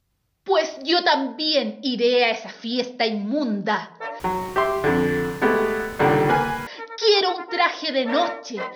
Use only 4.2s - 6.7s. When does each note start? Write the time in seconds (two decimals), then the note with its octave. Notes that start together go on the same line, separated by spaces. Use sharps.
4.24 F#3
4.56 G4 E5 C6
4.84 F2 D3
5.41 G#3 A3 B3 G4
5.99 C#2 A#2 D3 D#3 G3
6.29 A#3 B4 G#5